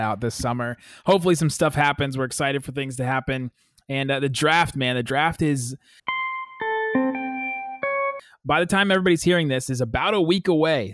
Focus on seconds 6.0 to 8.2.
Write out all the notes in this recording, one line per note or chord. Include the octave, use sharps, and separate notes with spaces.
C6
A4
C4
G5
C#5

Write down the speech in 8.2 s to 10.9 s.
by the time everybody's hearing this is about a week away.